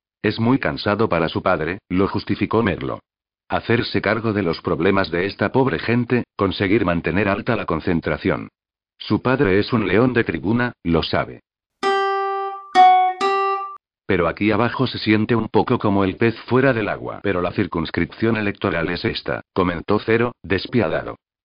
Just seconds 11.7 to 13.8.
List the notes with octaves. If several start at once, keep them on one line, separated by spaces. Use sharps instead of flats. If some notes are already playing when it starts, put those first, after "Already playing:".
G4
F#4
G4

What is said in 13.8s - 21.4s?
Pero aquí abajo se siente un poco como el pez fuera del agua. Pero la circunscripción electoral es esta, comentó Cero, despiadado.